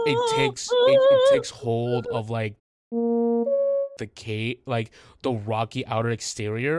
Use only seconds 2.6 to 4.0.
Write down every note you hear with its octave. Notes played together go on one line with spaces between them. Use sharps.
A#3
C#5